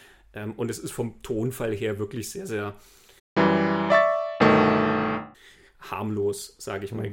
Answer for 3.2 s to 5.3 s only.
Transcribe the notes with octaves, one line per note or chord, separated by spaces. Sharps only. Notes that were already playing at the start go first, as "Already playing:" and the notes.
F#2 E3 G3
D5 E5 C#6 A6
G1 B2 D#3 A3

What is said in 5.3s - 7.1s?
harmlos, sage ich mal, mhm.